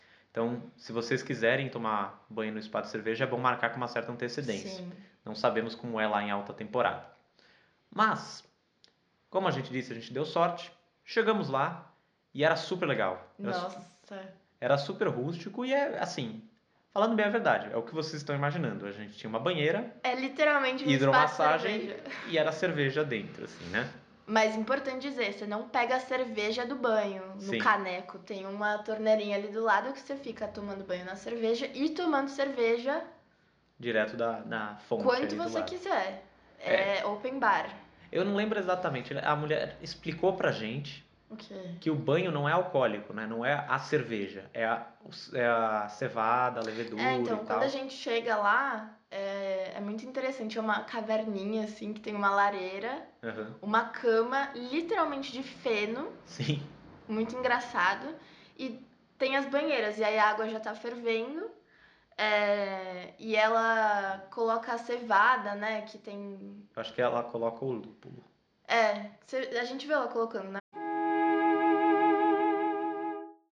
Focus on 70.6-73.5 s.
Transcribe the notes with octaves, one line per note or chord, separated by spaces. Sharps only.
E4 G#4